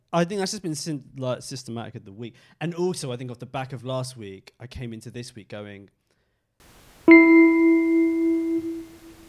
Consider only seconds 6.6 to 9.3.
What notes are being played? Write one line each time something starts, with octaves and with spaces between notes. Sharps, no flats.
E4 C7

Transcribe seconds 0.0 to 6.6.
I think that's just been syn- like systematic of the week, and also I think off the back of last week, I came into this week going.